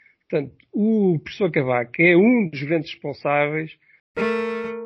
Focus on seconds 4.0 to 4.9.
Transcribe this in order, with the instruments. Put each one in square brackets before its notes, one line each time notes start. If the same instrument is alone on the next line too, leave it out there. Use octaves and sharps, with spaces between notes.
[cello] A3 [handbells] A#4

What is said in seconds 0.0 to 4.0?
Portanto, o professor Cavaco é um dos grandes responsáveis